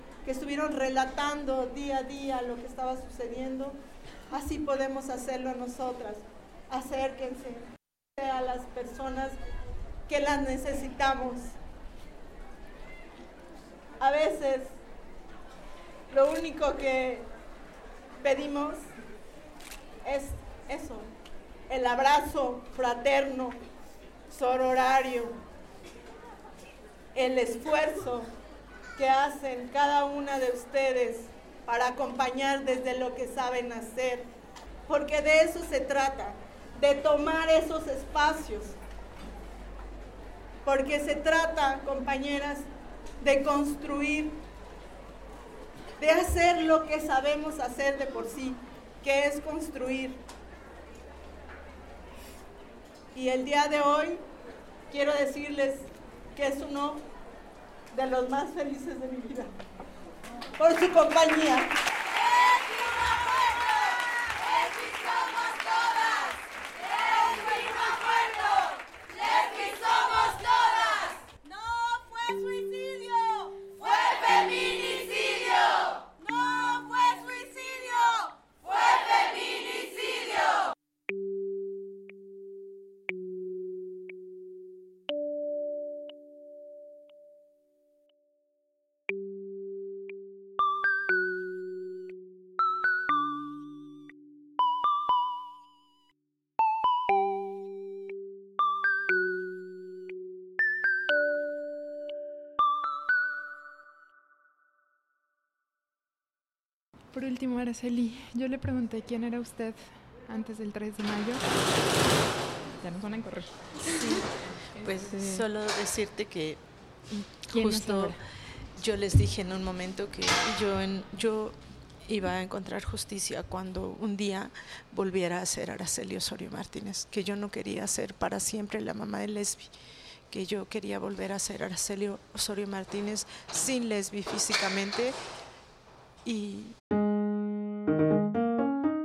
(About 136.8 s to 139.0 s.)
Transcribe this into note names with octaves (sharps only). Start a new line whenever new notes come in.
G#3
D#3
D#3
G#3
A#3
C#4
D#4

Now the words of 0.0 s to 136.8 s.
que estuvieron relatando día a día lo que estaba sucediendo, así podemos hacerlo nosotras. Acérquense a las personas que las necesitamos. A veces lo único que pedimos es eso, el abrazo fraterno, sororario, el esfuerzo que hacen cada una de ustedes para acompañar desde lo que saben hacer, porque de eso se trata, de tomar esos espacios, porque se trata, compañeras, de construir, de hacer lo que sabemos hacer de por sí, que es construir. Y el día de hoy quiero decirles que es uno de los más felices de mi vida. Por su compañía. Último, Araceli, yo le pregunté quién era usted antes del 3 de mayo. Ya nos van a correr. Sí, pues Este, solo decirte que ¿quién es justo yo les dije en un momento que yo, en, yo iba a encontrar justicia cuando un día volviera a ser Araceli Osorio Martínez, que yo no quería ser para siempre la mamá de Lesbi, que yo quería volver a ser Araceli Osorio Martínez sin Lesbi físicamente y